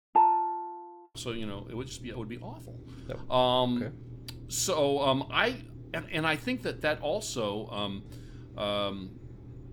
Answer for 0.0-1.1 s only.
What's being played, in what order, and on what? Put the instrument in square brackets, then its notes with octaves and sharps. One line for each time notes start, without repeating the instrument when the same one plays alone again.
[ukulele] F4 A5 A#5